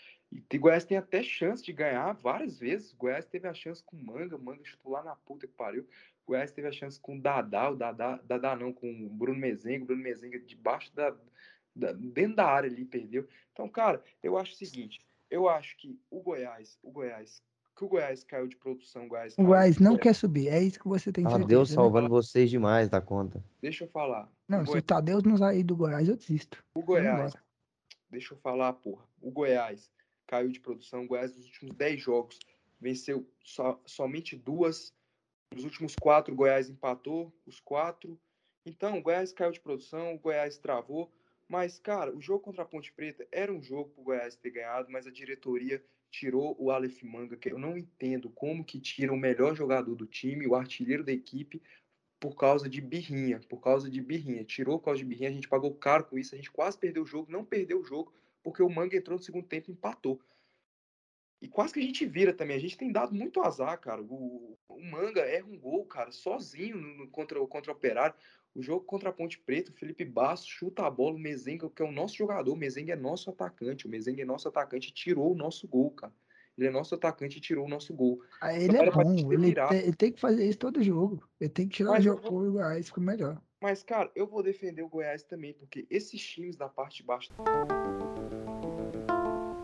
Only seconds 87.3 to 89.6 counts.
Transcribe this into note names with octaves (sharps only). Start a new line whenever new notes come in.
A3
A4
D3
A3 G4
G2
A3
A2
A2
A3
E3
A2
A2
E4 F4
A3